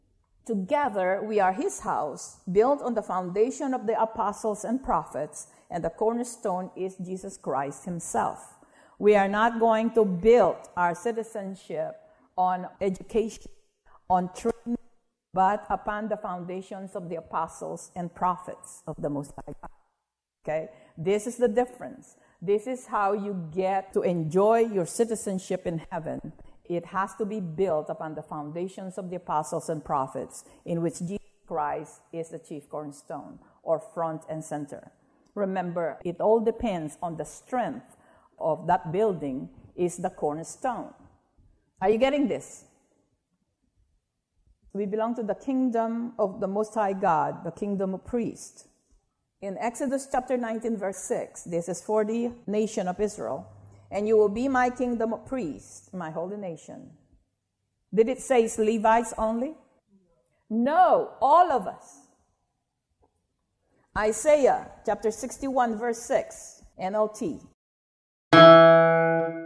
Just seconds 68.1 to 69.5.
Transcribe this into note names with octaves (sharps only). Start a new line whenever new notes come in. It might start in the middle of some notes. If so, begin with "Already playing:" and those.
E3